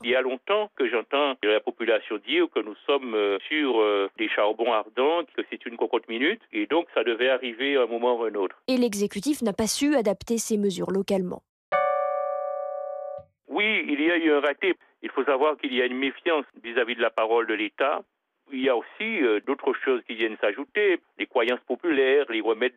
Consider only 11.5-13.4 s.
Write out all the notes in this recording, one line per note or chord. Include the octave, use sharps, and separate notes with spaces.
C#5 D5 F#5 D6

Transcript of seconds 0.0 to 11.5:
Il y a longtemps que j'entends la population dire que nous sommes euh, sur euh, des charbons ardents, que c'est une cocotte minute et donc ça devait arriver à un moment ou un autre. Et l'exécutif n'a pas su adapter ses mesures localement.